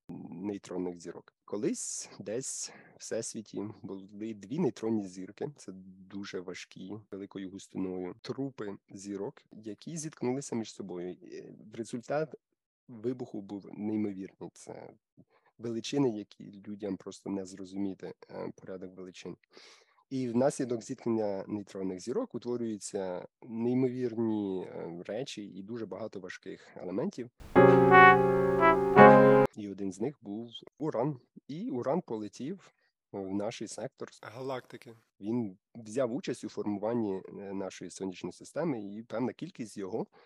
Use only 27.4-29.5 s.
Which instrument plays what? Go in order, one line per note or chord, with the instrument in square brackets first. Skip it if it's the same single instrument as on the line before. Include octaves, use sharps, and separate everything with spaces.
[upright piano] C3 F#3 C#4 G#4
[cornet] F#4
E4
[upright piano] C#3 G#3 C4 [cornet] F#4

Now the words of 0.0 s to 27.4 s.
нейтронних зірок. Колись десь в всесвіті були дві нейтронні зірки. Це дуже важкі, великою густиною трупи зірок, які зіткнулися між собою. В результат вибуху був неймовірний. Це величини, які людям просто не зрозуміти е, порядок величин. І внаслідок зіткнення нейтронних зірок утворюються неймовірні е, речі і дуже багато важких елементів.